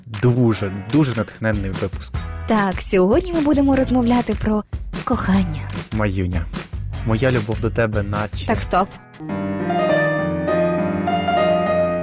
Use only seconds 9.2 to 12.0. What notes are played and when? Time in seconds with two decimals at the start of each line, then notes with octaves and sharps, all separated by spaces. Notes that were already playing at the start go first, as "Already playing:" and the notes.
Already playing: D#3
9.29 G2
9.60 F3
9.69 F5
9.79 D#5
9.89 D#3 D5
10.18 F2
10.48 F3 D#5
10.78 G2
11.07 F2 F5
11.28 F5
11.37 F3 D#5
11.66 F2 D#5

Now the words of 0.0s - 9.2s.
дуже дуже натхненний випуск. Так, сьогодні ми будемо розмовляти про кохання. Маюня, моя любов до тебе, наче Так, стоп.